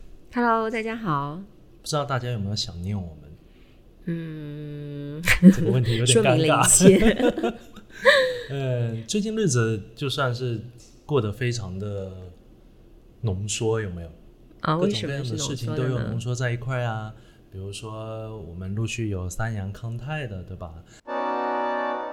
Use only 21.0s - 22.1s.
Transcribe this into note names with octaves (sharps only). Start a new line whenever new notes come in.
B3 C#4 D#4 F#4 D5 A5